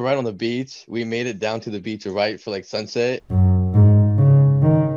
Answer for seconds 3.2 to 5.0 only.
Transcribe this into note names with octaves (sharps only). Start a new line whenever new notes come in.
F#2
G#2
C#3
D#3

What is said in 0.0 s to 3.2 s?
right on the beach, we made it down to the beach right for like sunset.